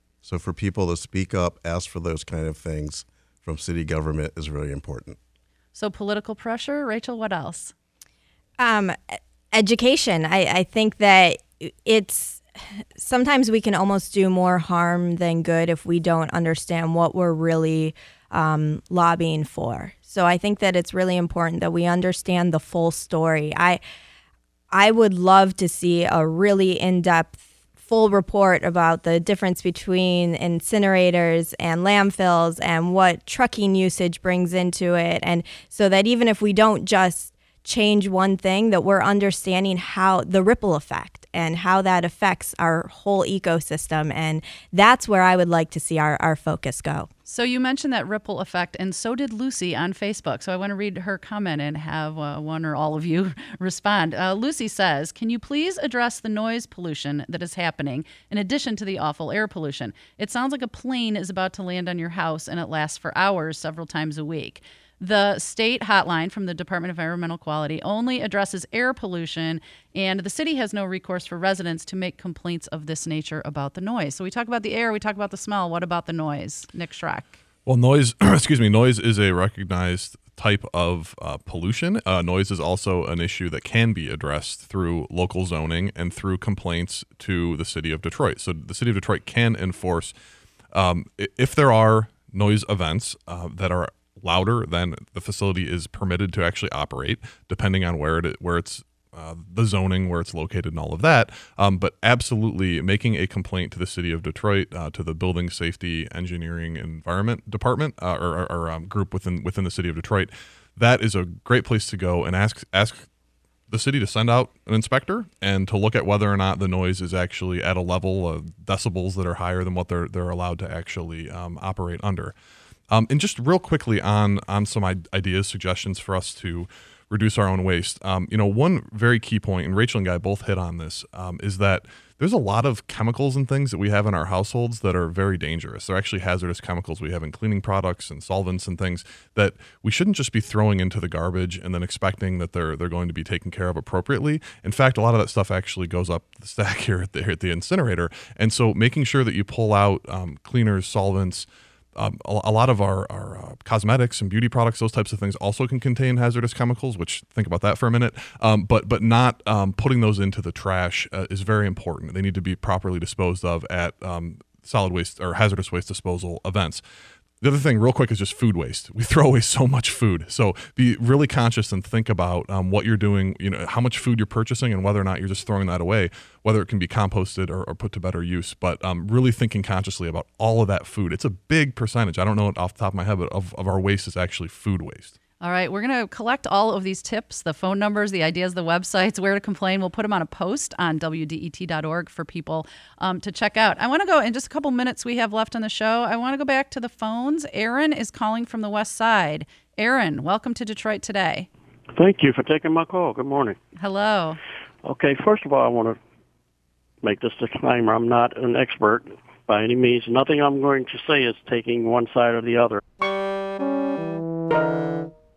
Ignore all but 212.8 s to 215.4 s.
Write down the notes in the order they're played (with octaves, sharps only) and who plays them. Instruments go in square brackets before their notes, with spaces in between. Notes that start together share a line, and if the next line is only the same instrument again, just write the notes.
[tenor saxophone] G3 [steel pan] C#6
[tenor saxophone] G3 [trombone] C#4
[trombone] E3
[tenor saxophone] D3 [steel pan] A#4 D#5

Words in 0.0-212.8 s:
So for people to speak up, ask for those kind of things from city government is really important. So political pressure, Rachel, what else? Um, education. I, I think that it's sometimes we can almost do more harm than good if we don't understand what we're really um, lobbying for. So I think that it's really important that we understand the full story. I I would love to see a really in-depth full report about the difference between incinerators and landfills and what trucking usage brings into it. And so that even if we don't just change one thing, that we're understanding how the ripple effect and how that affects our whole ecosystem. And that's where I would like to see our, our focus go. So you mentioned that ripple effect, and so did Lucy on Facebook. So I want to read her comment and have uh, one or all of you respond. Uh, Lucy says, "Can you please address the noise pollution that is happening in addition to the awful air pollution? It sounds like a plane is about to land on your house, and it lasts for hours, several times a week." The state hotline from the Department of Environmental Quality only addresses air pollution, and the city has no recourse for residents to make complaints of this nature about the noise. So we talk about the air, we talk about the smell. What about the noise? Nick Schroeck. Well, noise, excuse me, noise is a recognized type of uh, pollution. Uh, noise is also an issue that can be addressed through local zoning and through complaints to the city of Detroit. So the city of Detroit can enforce um, if there are noise events uh, that are louder than the facility is permitted to actually operate, depending on where it where it's uh, the zoning where it's located and all of that. Um, but absolutely making a complaint to the city of Detroit, uh, to the Building Safety Engineering Environment Department uh, or, or um, group within within the city of Detroit, that is a great place to go and ask ask the city to send out an inspector and to look at whether or not the noise is actually at a level of decibels that are higher than what they're they're allowed to actually um, operate under. Um, and just real quickly on on some ideas, suggestions for us to reduce our own waste. Um, you know, one very key point, and Rachel and Guy both hit on this, um, is that there's a lot of chemicals and things that we have in our households that are very dangerous. They're actually hazardous chemicals we have in cleaning products and solvents and things that we shouldn't just be throwing into the garbage and then expecting that they're they're going to be taken care of appropriately. In fact, a lot of that stuff actually goes up the stack here at the, here at the incinerator. And so, making sure that you pull out um, cleaners, solvents um, a, a, lot of our, our uh, cosmetics and beauty products, those types of things, also can contain hazardous chemicals. Which think about that for a minute. Um, but but not um, putting those into the trash uh, is very important. They need to be properly disposed of at um, solid waste or hazardous waste disposal events. The other thing, real quick, is just food waste. We throw away so much food. So be really conscious and think about um, what you're doing, you know, how much food you're purchasing and whether or not you're just throwing that away, whether it can be composted or, or put to better use. But um, really thinking consciously about all of that food. It's a big percentage. I don't know it off the top of my head, but of, of our waste is actually food waste. All right, we're going to collect all of these tips, the phone numbers, the ideas, the websites, where to complain. We'll put them on a post on WDET.org for people um, to check out. I want to go in just a couple minutes we have left on the show. I want to go back to the phones. Aaron is calling from the West Side. Aaron, welcome to Detroit today. Thank you for taking my call. Good morning. Hello. Okay, first of all, I want to make this disclaimer. I'm not an expert by any means. Nothing I'm going to say is taking one side or the other.